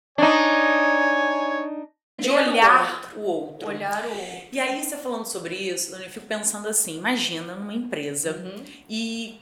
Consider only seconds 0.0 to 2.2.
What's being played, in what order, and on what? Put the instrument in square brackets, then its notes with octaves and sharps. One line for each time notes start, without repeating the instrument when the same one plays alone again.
[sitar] D4 D#4 [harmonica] C#5 G#5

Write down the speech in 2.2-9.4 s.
De olhar o outro. o outro. Olhar o outro. E aí você falando sobre isso, eu fico pensando assim, imagina numa empresa uhum. e